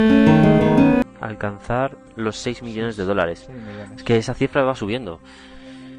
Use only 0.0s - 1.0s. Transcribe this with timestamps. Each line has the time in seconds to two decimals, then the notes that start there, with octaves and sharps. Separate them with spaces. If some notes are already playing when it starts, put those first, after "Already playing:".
Already playing: A3
0.10 C#4
0.27 D#3
0.43 G#3
0.60 D#3 B3
0.77 C#4